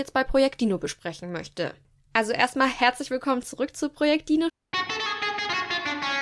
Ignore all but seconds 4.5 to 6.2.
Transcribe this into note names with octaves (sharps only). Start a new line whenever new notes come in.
F#4
A4
A4
G#4
G#4
G#4
F4
F#4
F4
D4
C#4